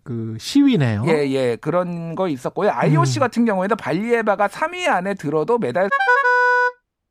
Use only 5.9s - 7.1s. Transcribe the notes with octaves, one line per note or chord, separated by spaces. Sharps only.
C#5
G5
B4
C#5
B4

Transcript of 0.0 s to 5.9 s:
그 시위네요. 예, 예. 그런 거 있었고요. IOC 음. 같은 경우에는 발리에바가 3위 안에 들어도 메달